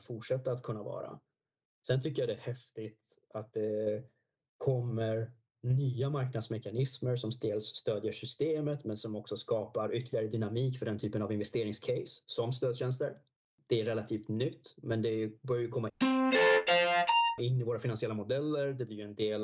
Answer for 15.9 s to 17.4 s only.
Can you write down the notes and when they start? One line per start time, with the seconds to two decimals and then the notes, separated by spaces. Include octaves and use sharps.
16.02 C4
16.32 A4 C5
16.68 C5 F5
17.09 A#5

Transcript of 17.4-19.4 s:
in i våra finansiella modeller. Det blir ju en del